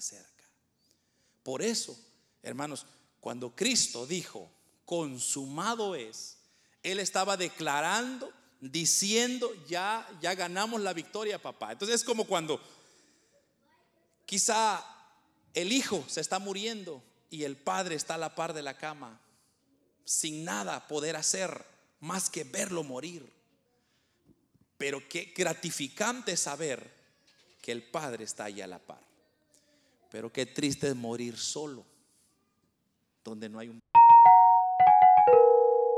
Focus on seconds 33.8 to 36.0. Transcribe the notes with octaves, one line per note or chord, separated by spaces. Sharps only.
A#5
A#5
F#5
F#5
G#5
F#5
G#5
B4
A#4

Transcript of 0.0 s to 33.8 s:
cerca. Por eso, hermanos, cuando Cristo dijo, consumado es, Él estaba declarando diciendo, ya, ya ganamos la victoria, papá. Entonces es como cuando quizá el hijo se está muriendo y el padre está a la par de la cama, sin nada poder hacer más que verlo morir. Pero qué gratificante saber que el padre está ahí a la par. Pero qué triste es morir solo, donde no hay un